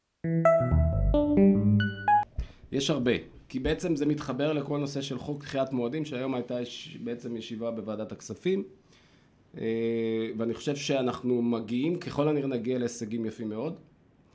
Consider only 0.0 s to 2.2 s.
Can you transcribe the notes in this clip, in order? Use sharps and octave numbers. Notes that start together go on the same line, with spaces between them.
E3
E5
B2
D#2
G1
D4
G3
G#2
F#6
G#5